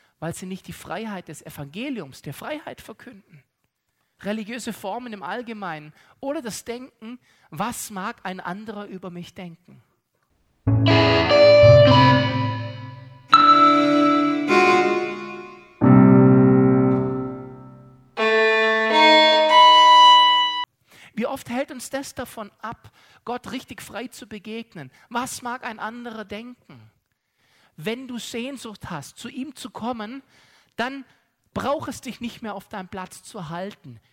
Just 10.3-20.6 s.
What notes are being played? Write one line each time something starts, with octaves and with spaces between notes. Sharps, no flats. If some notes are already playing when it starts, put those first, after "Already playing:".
A2 C#4
E4 G#4
D5
A2 C3
C4 B5
D3 D4 E4 E6
G#3 F4 F#4
A#1 C3 G3
A3
D#4
B5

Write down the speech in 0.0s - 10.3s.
weil sie nicht die Freiheit des Evangeliums, der Freiheit verkünden. Religiöse Formen im Allgemeinen oder das Denken, was mag ein anderer über mich denken?